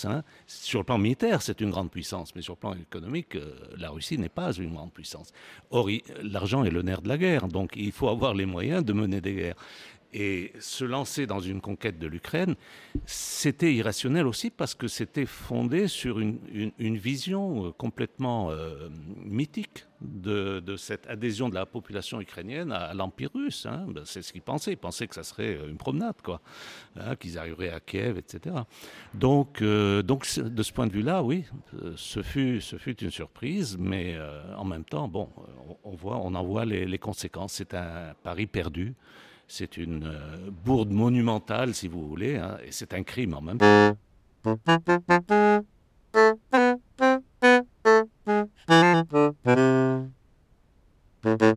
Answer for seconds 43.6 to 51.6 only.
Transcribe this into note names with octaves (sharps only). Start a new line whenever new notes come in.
G#2
A2
E3
F3
F3
G#3
A3
C4
B3
C4
B3
A3
G#3
E3
F3
E3
D3
B2
C3
A2
A2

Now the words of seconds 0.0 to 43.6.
Hein. Sur le plan militaire, c'est une grande puissance, mais sur le plan économique, euh, la Russie n'est pas une grande puissance. Or, l'argent est le nerf de la guerre, donc il faut avoir les moyens de mener des guerres. Et se lancer dans une conquête de l'Ukraine, c'était irrationnel aussi parce que c'était fondé sur une, vision euh, complètement euh, mythique de, cette adhésion de la population ukrainienne à, l'Empire russe. Hein. Ben, c'est ce qu'ils pensaient. Ils pensaient que ça serait une promenade, quoi, hein, qu'ils arriveraient à Kiev, etc. Donc, euh, donc de ce point de vue-là, oui, ce fut, une surprise, mais en même temps, bon, on, voit, on en voit les conséquences. C'est un pari perdu. C'est une euh, bourde monumentale, si vous voulez, hein, et c'est un crime en même